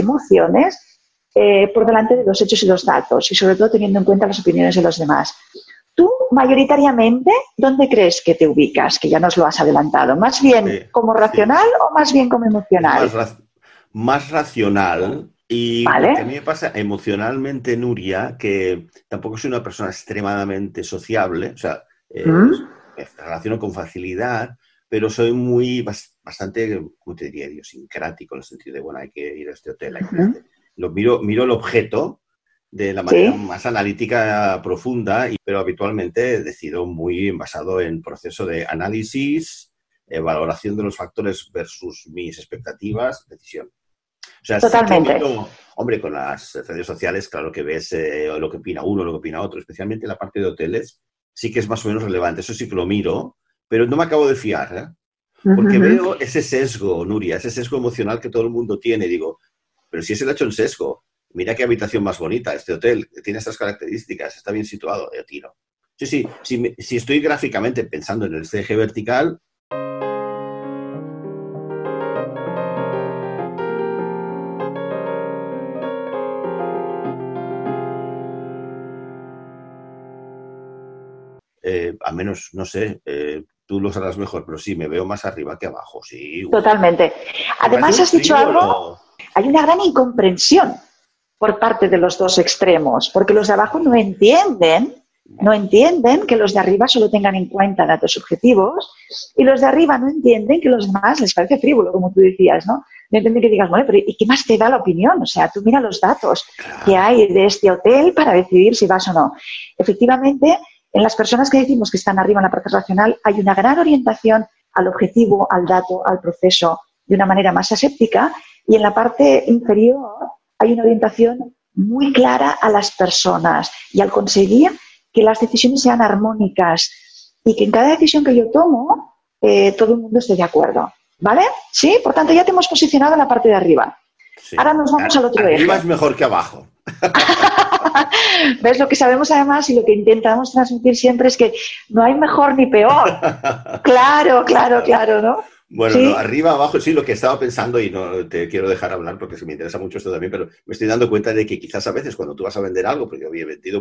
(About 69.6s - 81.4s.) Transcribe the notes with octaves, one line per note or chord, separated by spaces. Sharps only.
C#3 C5 D#5
G#3 G#4 C5
C#3
C#4
D#3
G3
D#3
G4 A#4
C#4 G#4 C5
A#4 C#5
C3 C5 D#5
A#4 C#5
F3
C5 D#5
C3 A#4 C#5
G4
C4 G4
G4
F3 F4 G#4
G4 A#4
A#3
G4 A#4
F3
C#4
C#3 G#4 C5
A#4 C#5
G3 C5 D#5
A#4 C#5
C#3
C4
D#5
C4 A#4 C#5
C#5
C4 G#4 C5
F3 G4 A#4
F4 G#4
F3 G4
G4
C3 F4 G#4
G4
G3 F4
G4
C3 F4 G#4